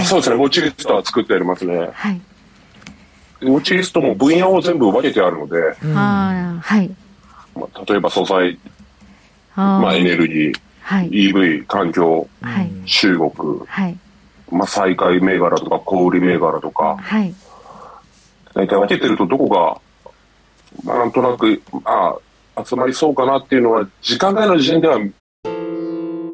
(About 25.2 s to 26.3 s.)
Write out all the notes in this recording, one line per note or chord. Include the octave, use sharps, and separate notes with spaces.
E3 F3 E4 A4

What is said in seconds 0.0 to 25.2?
そうですね、ウォッチリストは作ってありますね。はい。でウォッチリストも分野を全部分けてあるので、ああ、はい。まあ、例えば素材、あまあ、エーネルギー、はい。EV、環境、はい。中国、はい。まあ、再開銘柄とか小売銘柄とか、はい。大体分けてるとどこが、まあ、なんとなく、ああ、集まりそうかなっていうのは、時間外の時点では